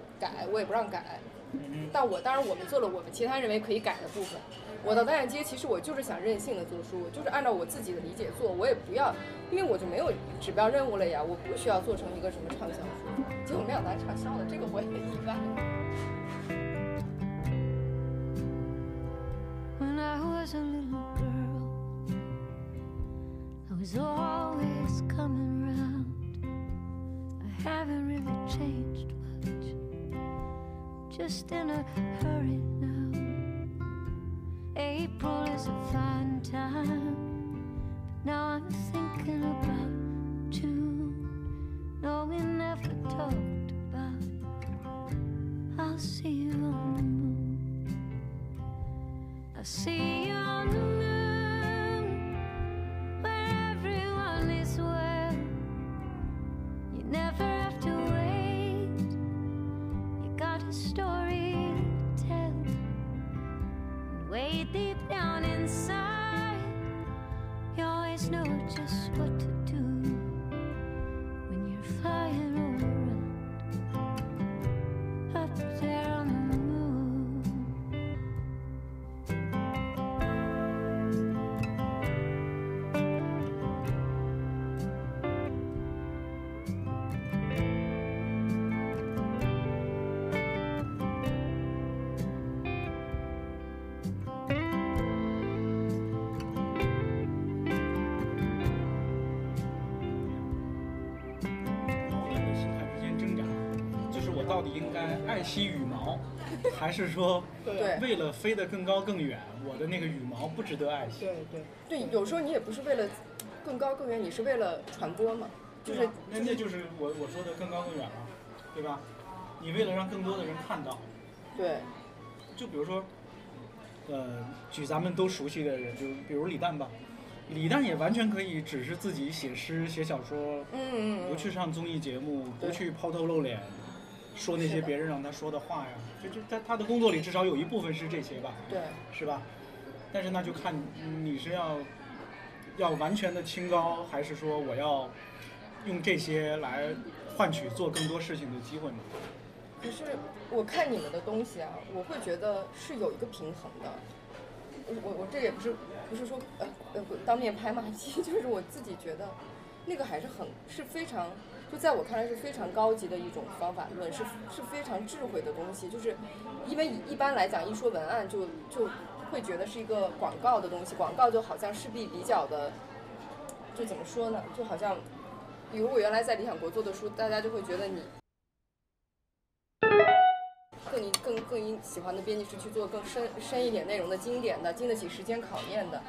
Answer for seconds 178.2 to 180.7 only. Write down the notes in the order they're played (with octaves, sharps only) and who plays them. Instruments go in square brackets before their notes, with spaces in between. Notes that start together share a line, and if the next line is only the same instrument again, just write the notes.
[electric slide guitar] A4
G#4
E5
F#5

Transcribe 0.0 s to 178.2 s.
改，我也不让改。但我当然我们做了我们其他认为可以改的部分。我到导演街，其实我就是想任性的做书，我就是按照我自己的理解做，我也不要，因为我就没有指标任务了呀，我不需要做成一个什么畅销书。结果没想到还畅销了，这个我也意外。When I was a little girl, I was always coming round. I haven't really changed much, just in a hurry now. April is a fine time. But now I'm thinking about June. No, we never talked about. I'll see you on the moon. I'll see you. 到底应该爱惜羽毛，还是说对。为了飞得更高更远，我的那个羽毛不值得爱惜？对对，对，有时候你也不是为了更高更远，你是为了传播嘛，就是那那就是我我说的更高更远了，对吧？你为了让更多的人看到，对。就比如说，呃，举咱们都熟悉的人，就比如李诞吧，李诞也完全可以只是自己写诗写小说，嗯嗯嗯。不去上综艺节目，不去抛头露脸，说那些别人让他说的话呀，就就在他的工作里至少有一部分是这些吧，对是吧？但是那就看你是要要完全的清高，还是说我要用这些来换取做更多事情的机会呢？可是我看你们的东西啊，我会觉得是有一个平衡的。我我我这也不是不是说呃呃当面拍马屁， 就是我自己觉得那个还是很是非常，就在我看来是非常高级的一种方法论，是是非常智慧的东西。就是因为一般来讲，一说文案就就会觉得是一个广告的东西，广告就好像势必比较的，就怎么说呢？就好像比如我原来在理想国做的书，大家就会觉得你